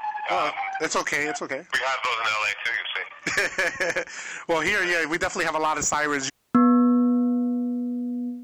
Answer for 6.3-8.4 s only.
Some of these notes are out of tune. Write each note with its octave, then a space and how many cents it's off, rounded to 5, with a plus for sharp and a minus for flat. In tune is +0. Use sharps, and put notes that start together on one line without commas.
B3 -15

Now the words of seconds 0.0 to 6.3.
Oh, Um, it's okay. It's okay. we have those in LA too, you see. well, here, yeah, we definitely have a lot of sirens.